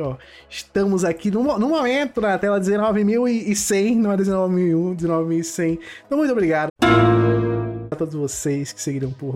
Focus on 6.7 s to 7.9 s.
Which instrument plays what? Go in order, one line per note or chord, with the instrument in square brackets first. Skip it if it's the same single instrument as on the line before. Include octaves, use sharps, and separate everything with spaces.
[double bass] A1 A#3 [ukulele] E4 F4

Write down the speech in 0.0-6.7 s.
ó. Estamos aqui no, no momento na tela 19.100, não é 19.000, 19.100. Então, muito obrigado